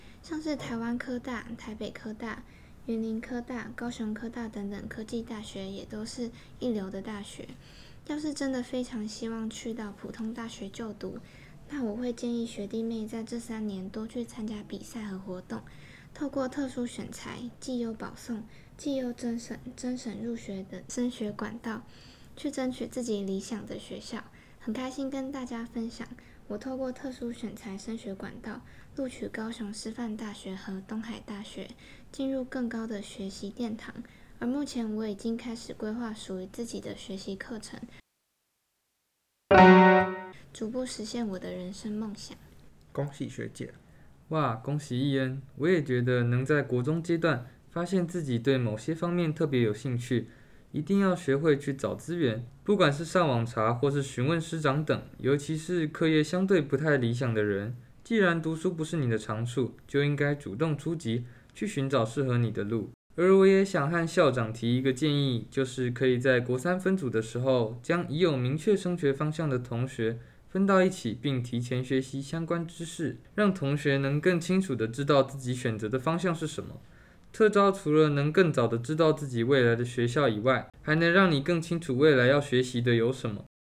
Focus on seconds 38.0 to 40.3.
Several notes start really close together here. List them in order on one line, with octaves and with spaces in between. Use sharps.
G3 F#4 F#3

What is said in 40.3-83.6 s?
逐步实现我的人生梦想。恭喜学姐！哇，恭喜伊恩！我也觉得能在国中阶段发现自己对某些方面特别有兴趣，一定要学会去找资源，不管是上网查或是询问师长等。尤其是课业相对不太理想的人，既然读书不是你的长处，就应该主动出击，去寻找适合你的路。而我也想和校长提一个建议，就是可以在国三分组的时候，将已有明确升学方向的同学分到一起，并提前学习相关知识，让同学能更清楚地知道自己选择的方向是什么。特招除了能更早的知道自己未来的学校以外，还能让你更清楚未来要学习的有什么。